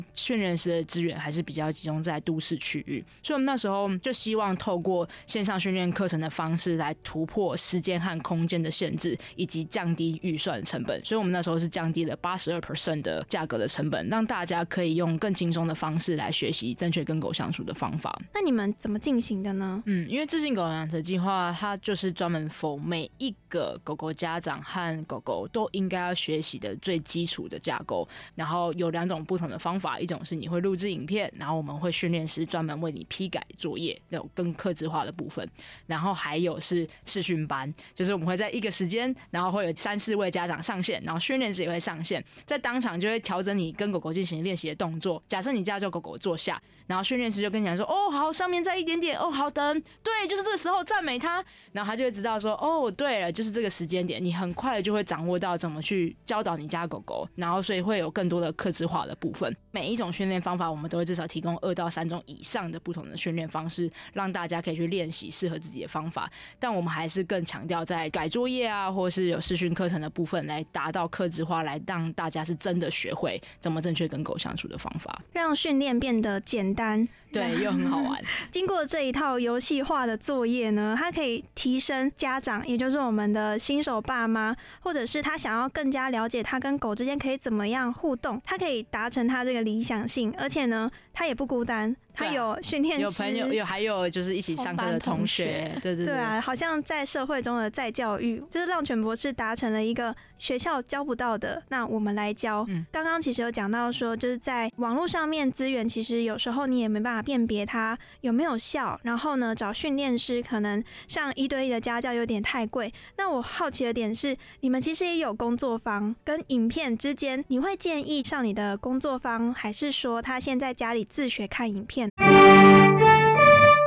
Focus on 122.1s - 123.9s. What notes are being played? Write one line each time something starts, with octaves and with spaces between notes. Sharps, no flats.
D3 G3 D4 G4
A4
D5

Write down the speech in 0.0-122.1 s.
训练师的资源还是比较集中在都市区域，所以我们那时候就希望透过线上训练课程的方式来突破时间和空间的限制，以及降低预算成本。所以我们那时候是降低了八十二 percent 的价格的成本，让大家可以用更轻松的方式来学习正确跟狗相处的方法。那你们怎么进行的呢？嗯，因为自信狗养成计划，它就是专门否每一个狗狗家长和狗狗都应该要学习的最基础的架构。然后有两种不同的方方法。一种是你会录制影片，然后我们会训练师专门为你批改作业，那种更克制化的部分。然后还有是试训班，就是我们会在一个时间，然后会有三四位家长上线，然后训练师也会上线，在当场就会调整你跟狗狗进行练习的动作。假设你家就狗狗坐下，然后训练师就跟你讲说：“哦，好，上面再一点点，哦，好等，对，就是这个时候赞美他。”然后他就会知道说：“哦，对了，就是这个时间点。”你很快就会掌握到怎么去教导你家狗狗，然后所以会有更多的克制化的部分。每一种训练方法，我们都会至少提供二到三种以上的不同的训练方式，让大家可以去练习适合自己的方法。但我们还是更强调在改作业啊，或是有视讯课程的部分，来达到克制化，来让大家是真的学会怎么正确跟狗相处的方法，让训练变得简单，对，又很好玩。经过这一套游戏化的作业呢，它可以提升家长，也就是我们的新手爸妈，或者是他想要更加了解他跟狗之间可以怎么样互动，他可以达成他这理想性，而且呢，他也不孤单。他有训练师，有朋友，有还有就是一起上课的同学，对对对啊，好像在社会中的再教育，就是浪犬博士达成了一个学校教不到的，那我们来教。嗯，刚刚其实有讲到说，就是在网络上面资源，其实有时候你也没办法辨别它有没有效，然后呢，找训练师可能上一对一的家教有点太贵。那我好奇的点是，你们其实也有工作坊跟影片之间，你会建议上你的工作坊，还是说他先在家里自学看影片？